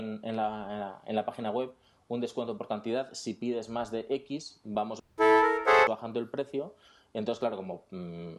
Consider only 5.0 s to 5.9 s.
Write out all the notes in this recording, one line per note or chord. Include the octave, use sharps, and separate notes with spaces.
E4 A4
A#4
G#4 A4 C5 C#5 E5 F#5